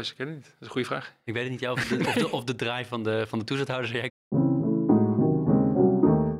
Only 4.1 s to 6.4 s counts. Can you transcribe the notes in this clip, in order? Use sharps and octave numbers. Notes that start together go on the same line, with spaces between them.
C#2 C#3 E3 C4
C#3 E3 A3
A2 G#3 D#4 F#4
C#2 C3 D#3 F#3
D#2 C#3 G#3 C4
C2 C3 F#3 C#4 F#4
D#2 D#3 A3 D#4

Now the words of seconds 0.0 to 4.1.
is. Ik weet het niet. Dat is een goede vraag. Ik weet het niet. Ja, of, de, of, de, of de draai van de, van de toezichthouder zou jij